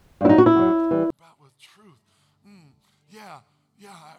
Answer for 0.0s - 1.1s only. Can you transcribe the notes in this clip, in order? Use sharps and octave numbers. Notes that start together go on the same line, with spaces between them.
G2 F#3 E4
D#4
F#4
E4
F#2 F#3
E3 G3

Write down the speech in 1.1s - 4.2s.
about with truth. Mm, yeah, yeah,